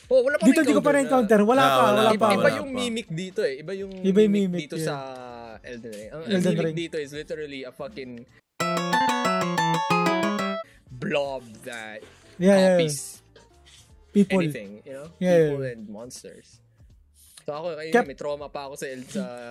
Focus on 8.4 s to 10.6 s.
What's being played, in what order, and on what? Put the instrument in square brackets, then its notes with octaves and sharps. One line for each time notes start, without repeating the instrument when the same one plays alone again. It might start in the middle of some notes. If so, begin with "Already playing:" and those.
[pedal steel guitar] F3 [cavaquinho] E5
[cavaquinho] C#5
[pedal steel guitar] B3 [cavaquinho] A5
[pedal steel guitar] C4
[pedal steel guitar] B3 [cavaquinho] C#5
[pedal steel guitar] F#3 [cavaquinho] E5
[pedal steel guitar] F3 [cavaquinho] C#5
[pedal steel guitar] E3 [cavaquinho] A5
[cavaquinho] C#5
[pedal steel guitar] F3 [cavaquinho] G#4
[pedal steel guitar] F#3 [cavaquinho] E4
[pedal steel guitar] G#3 [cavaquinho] C#5
[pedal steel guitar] G3 [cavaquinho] E5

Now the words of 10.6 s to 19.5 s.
blob that Yeah, yeah, yeah. copies People. anything, you know? Yeah, People yeah. and monsters. So ako, ayun, Kaya- may trauma pa ako sa, El- sa